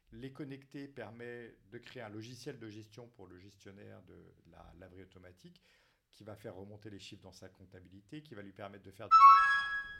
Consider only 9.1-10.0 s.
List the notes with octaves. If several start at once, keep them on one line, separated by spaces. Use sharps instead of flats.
E6
C#6
E6
G#6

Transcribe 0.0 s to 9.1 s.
Les connecter permet de créer un logiciel de gestion pour le gestionnaire de la laverie automatique qui va faire remonter les chiffres dans sa comptabilité, qui va lui permettre de faire